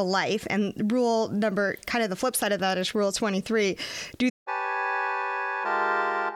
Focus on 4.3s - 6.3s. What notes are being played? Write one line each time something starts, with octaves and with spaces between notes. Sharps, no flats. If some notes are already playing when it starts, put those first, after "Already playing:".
G4 B4 C#5 G#5 A5
G#3 F4 G4 A#4 A5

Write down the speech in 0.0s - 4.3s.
life. And rule number, kind of the flip side of that, is rule twenty three: do